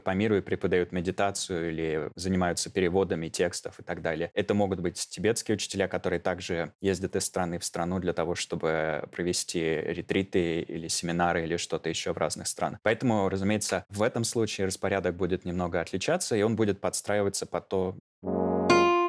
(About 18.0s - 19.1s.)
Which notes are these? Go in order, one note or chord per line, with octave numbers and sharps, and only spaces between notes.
F#2 G#3 A#3
F4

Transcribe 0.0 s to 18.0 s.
по миру и преподают медитацию, или занимаются переводами текстов и так далее. Это могут быть тибетские учителя, которые также ездят из страны в страну для того, чтобы провести ретриты или семинары или что-то еще в разных странах. Поэтому, разумеется, в этом случае распорядок будет немного отличаться, и он будет подстраиваться под то,